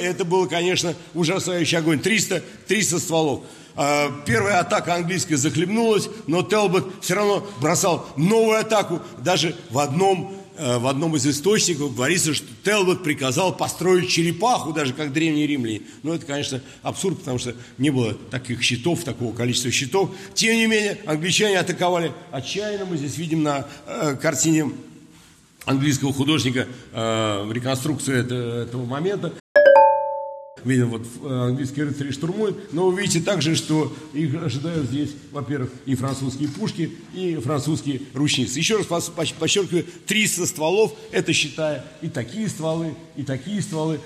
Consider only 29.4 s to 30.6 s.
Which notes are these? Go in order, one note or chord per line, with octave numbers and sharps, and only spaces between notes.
D5
C#5
A5